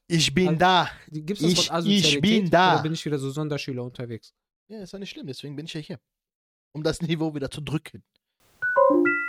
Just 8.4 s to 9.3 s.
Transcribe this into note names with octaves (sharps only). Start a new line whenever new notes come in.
F#6
C5 C#5 B5 C6
D4 F4
F6 B6 E7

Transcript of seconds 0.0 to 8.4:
ich bin Also- da. Gibt's das Ich- Wort Asozialität? ich bin da. Oder bin ich wieder so Sonderschüler unterwegs? Ja, ist ja nicht schlimm, deswegen bin ich ja hier. Um das Niveau wieder zu drücken.